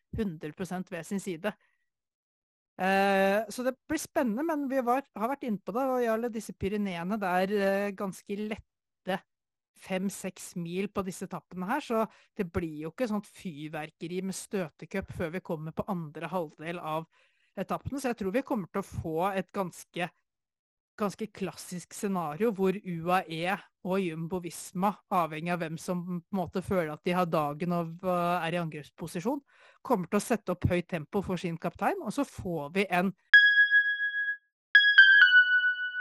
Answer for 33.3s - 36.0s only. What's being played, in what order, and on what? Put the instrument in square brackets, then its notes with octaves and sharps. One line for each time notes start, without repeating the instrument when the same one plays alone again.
[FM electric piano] G#6
G#6
G6
F#6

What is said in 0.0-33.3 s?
100 ved sin side. Eh, så det blir spennende, men vi var, har vært innpå det. og Jarle, disse Pyreneene det er eh, ganske lette fem-seks mil på disse etappene her, så det blir jo ikke sånt fyrverkeri med støtecup før vi kommer på andre halvdel av etappene. Så jeg tror vi kommer til å få et ganske ganske klassisk scenario hvor UAE og Jumbo Visma, avhengig av hvem som på en måte føler at de har dagen og er i angrepsposisjon, kommer til å sette opp høyt tempo for sin kaptein. Og så får vi en